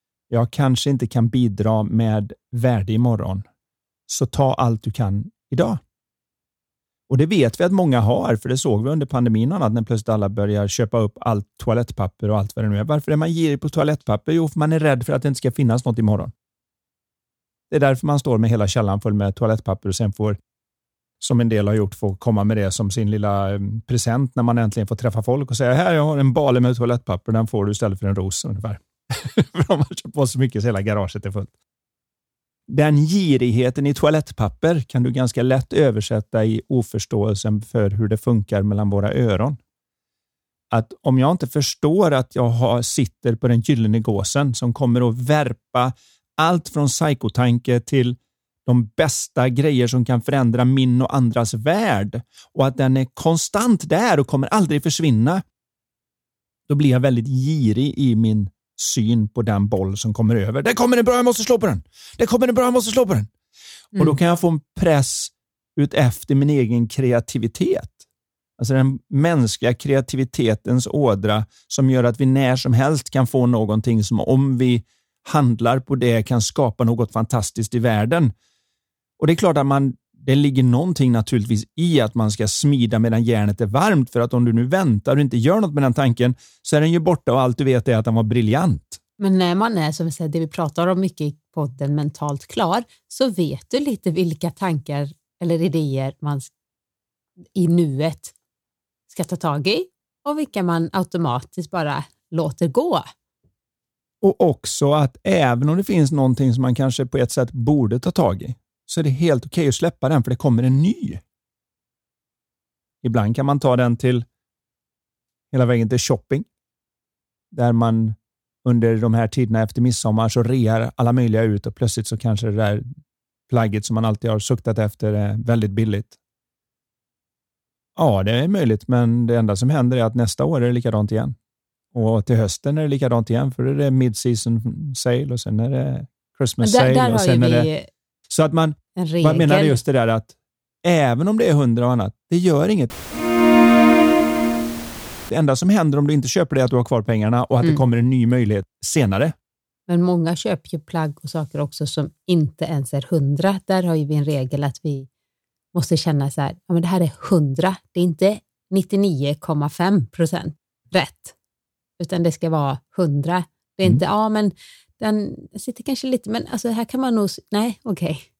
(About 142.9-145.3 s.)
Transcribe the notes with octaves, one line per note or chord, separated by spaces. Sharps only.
A#3 D#4 F4